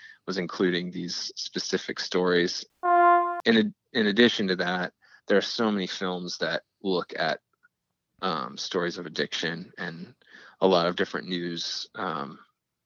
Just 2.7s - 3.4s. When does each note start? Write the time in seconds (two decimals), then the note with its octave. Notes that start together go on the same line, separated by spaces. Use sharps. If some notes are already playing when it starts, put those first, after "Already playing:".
2.84 F4